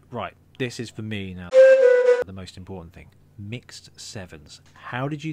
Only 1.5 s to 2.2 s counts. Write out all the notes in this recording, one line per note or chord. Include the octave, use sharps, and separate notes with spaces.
C5
B4
B4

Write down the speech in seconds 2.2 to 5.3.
the most important thing. Mixed sevens. How did you